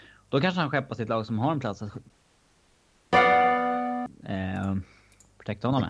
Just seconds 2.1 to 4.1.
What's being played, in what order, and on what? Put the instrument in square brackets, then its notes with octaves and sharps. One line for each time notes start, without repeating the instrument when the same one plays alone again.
[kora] B3 D5 F5 F#5